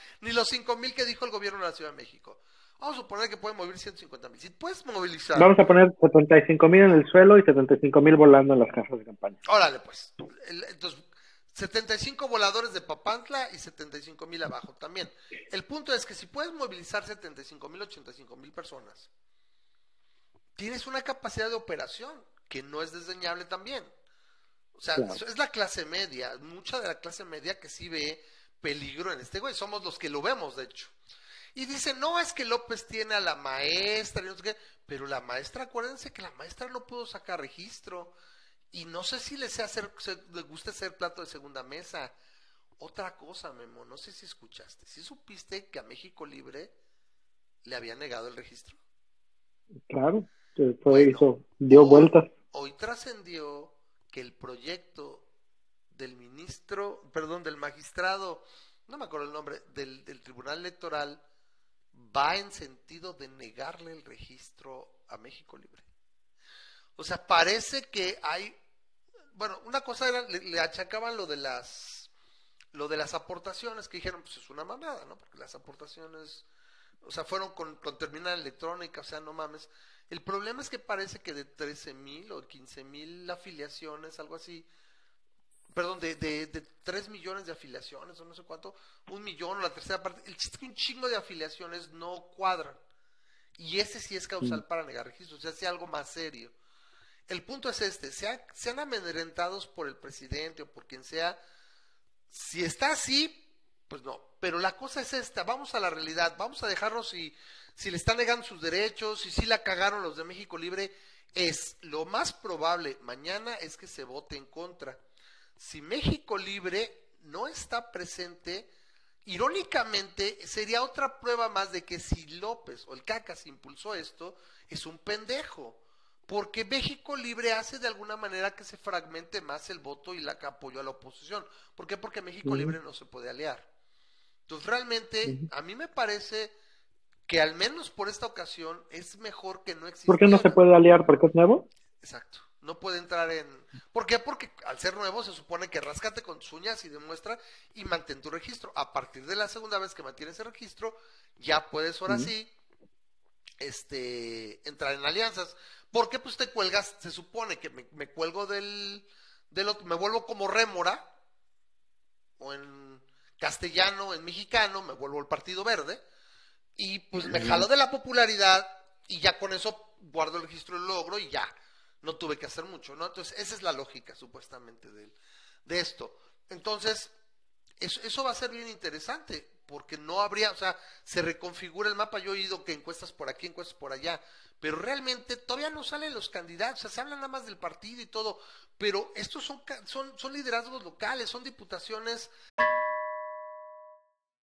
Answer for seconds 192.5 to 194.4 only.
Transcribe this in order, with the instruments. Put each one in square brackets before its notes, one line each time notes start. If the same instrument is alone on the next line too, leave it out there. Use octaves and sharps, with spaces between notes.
[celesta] D#5 B5 C#6 G#6 A6 B6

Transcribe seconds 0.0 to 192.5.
ni los 5 mil que dijo el gobierno de la Ciudad de México. Vamos a suponer que pueden mover 150 mil. Si puedes movilizar, Vamos a poner 75 mil en el suelo y 75 mil volando en las cajas de campaña. órale, pues. Entonces, 75 voladores de Papantla y 75 mil abajo también. El punto es que si puedes movilizar 75 mil, 85 mil personas, tienes una capacidad de operación que no es desdeñable también. O sea, Claro. es la clase media, mucha de la clase media que sí ve peligro en este güey. Somos los que lo vemos, de hecho. Y dice, no, es que López tiene a la maestra, y no sé qué, pero la maestra, acuérdense que la maestra no pudo sacar registro. Y no sé si le, sea hacer, le guste ser plato de segunda mesa. Otra cosa, Memo, no sé si escuchaste. Si supiste que a México Libre le había negado el registro? Claro, fue, Bueno. hizo, dio Hoy- vueltas. Hoy trascendió que el proyecto del ministro, perdón, del magistrado, no me acuerdo el nombre, del, del Tribunal Electoral, va en sentido de negarle el registro a México Libre. O sea, parece que hay, bueno, una cosa era, le, achacaban lo de las, lo de las aportaciones, que dijeron, pues es una mamada, ¿no? Porque las aportaciones, o sea, fueron con, con terminal electrónica, o sea, no mames. El problema es que parece que de 13 mil o 15 mil afiliaciones, algo así, perdón, de, de, de 3 millones de afiliaciones o no sé cuánto, un millón o la tercera parte, el chiste es que un chingo de afiliaciones no cuadran. Y ese sí es causal para negar registros, o sea, sí algo más serio. El punto es este, sea- sean amedrentados por el presidente o por quien sea, si está así, pues no. Pero la cosa es esta, vamos a la realidad, vamos a dejarnos si, si le están negando sus derechos, si sí la cagaron los de México Libre, es lo más probable mañana es que se vote en contra. Si México Libre no está presente, irónicamente sería otra prueba más de que si López o el Cacas impulsó esto, es un pendejo. Porque México Libre hace de alguna manera que se fragmente más el voto y la apoyo a la oposición. ¿Por qué? Porque México. Libre no se puede aliar. Entonces realmente a mí me parece que al menos por esta ocasión es mejor que no exista. ¿Por qué no se puede aliar? ¿Porque es nuevo? Exacto. No puede entrar en... ¿Por qué? Porque al ser nuevo se supone que rascate con tus uñas y demuestra y mantén tu registro. A partir de la segunda vez que mantienes el registro, ya puedes ahora Ujú. sí este, entrar en alianzas. ¿Por qué? Pues te cuelgas, se supone que me, me cuelgo del, del otro, me vuelvo como rémora, o en castellano, en mexicano, me vuelvo el Partido Verde, y pues me jalo de la popularidad y ya con eso guardo el registro del logro y ya, no tuve que hacer mucho, ¿no? Entonces, esa es la lógica supuestamente de, de esto. Entonces, eso, eso va a ser bien interesante, porque no habría, o sea, se reconfigura el mapa, yo he oído que encuestas por aquí, encuestas por allá, pero realmente todavía no salen los candidatos, o sea, se habla nada más del partido y todo, pero estos son, son, son liderazgos locales, son diputaciones,